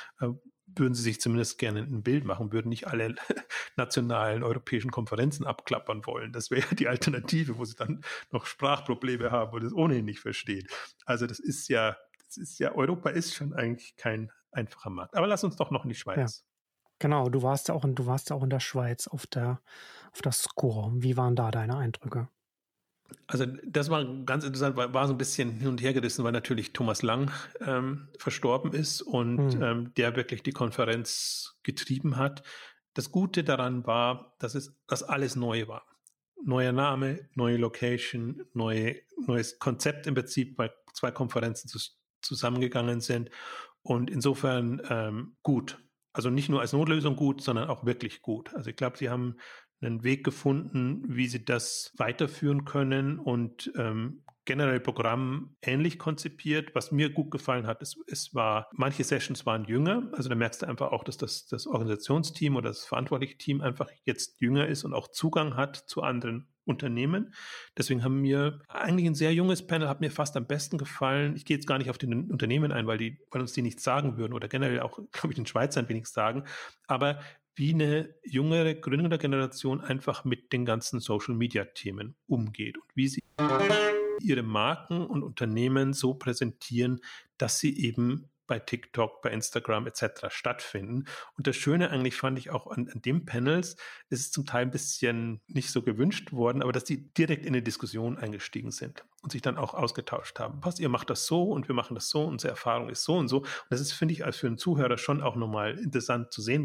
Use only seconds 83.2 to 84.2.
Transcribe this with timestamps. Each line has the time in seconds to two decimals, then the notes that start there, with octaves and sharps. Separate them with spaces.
83.39 D3
83.49 C3
83.59 G3
83.69 G#3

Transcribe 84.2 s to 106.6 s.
ihre Marken und Unternehmen so präsentieren, dass sie eben bei TikTok, bei Instagram etc. stattfinden. Und das Schöne eigentlich fand ich auch an, an dem Panels, ist es zum Teil ein bisschen nicht so gewünscht worden, aber dass die direkt in eine Diskussion eingestiegen sind und sich dann auch ausgetauscht haben. Was, ihr macht das so und wir machen das so, unsere Erfahrung ist so und so. Und das ist, finde ich, als für einen Zuhörer schon auch nochmal interessant zu sehen,